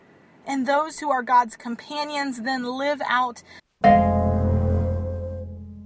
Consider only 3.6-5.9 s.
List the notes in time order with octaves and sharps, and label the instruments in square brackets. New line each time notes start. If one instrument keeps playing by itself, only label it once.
[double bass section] F1 B1 F2 [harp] G#3 [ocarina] C5 [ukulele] D#5 F5